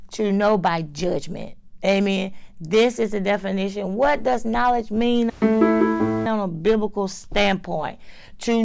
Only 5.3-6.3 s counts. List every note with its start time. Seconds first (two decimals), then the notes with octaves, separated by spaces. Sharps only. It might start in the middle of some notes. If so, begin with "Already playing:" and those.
5.42 A3
5.61 E4
5.81 E4
6.00 A2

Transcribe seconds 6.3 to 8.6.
on a biblical standpoint? To